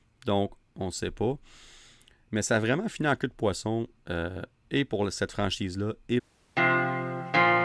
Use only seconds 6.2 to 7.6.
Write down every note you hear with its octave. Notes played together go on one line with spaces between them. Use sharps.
C3 F3
A#2 F3